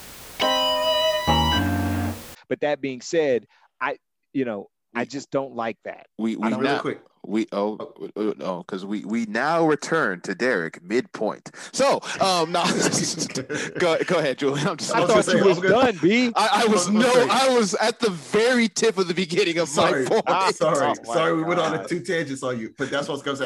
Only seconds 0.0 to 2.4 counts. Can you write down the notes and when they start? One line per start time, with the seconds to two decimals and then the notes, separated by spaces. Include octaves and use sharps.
0.42 C4 D#5 B5
1.28 D#2 E3 C#4 E5 A#5
1.53 F#2 D3 A#3 D4 G6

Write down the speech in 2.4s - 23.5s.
But that being said, I, you know, I just don't like that. We we real quick. We oh oh no because we we now return to Derek midpoint. So um no go go ahead Julian. I'm just, I, was thought you say, was was done, B. I, I was was no say- I was at the very tip of the beginning of Sorry, my point. I'm sorry, Oh my sorry. We went on a two tangents on you, but that's what I was gonna say.